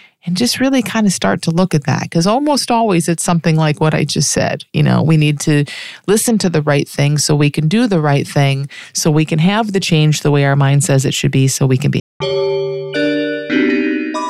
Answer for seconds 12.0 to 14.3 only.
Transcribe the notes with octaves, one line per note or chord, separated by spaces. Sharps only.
D3 G4 C#5
D4 A#4 D5 F#6 D7 F#7
B3 C4 D4 D#4 F#4 G4
D#4
D#5 B5 D6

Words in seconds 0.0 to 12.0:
and just really kind of start to look at that because almost always it's something like what I just said. You know, we need to listen to the right thing so we can do the right thing, so we can have the change the way our mind says it should be, so we can be